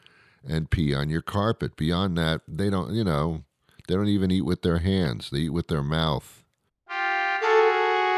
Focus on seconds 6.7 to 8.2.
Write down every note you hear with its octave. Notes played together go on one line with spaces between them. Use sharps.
F4 G4
F#4 G#4 A4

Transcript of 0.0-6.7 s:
and pee on your carpet. Beyond that, they don't, you know, they don't even eat with their hands, they eat with their mouth.